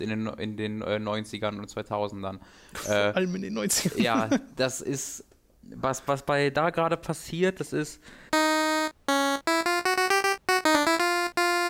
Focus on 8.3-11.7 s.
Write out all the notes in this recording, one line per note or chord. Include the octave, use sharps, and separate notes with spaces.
D#4
C#4
E4
F4
F#4
F#4
G4
G4
F#4
D#4
D4
E4
F4
F4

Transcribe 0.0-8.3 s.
in den, in den äh, 90ern und 2000ern. Vor äh, allem in den 90ern. Ja, das ist, was, was bei da gerade passiert, das ist,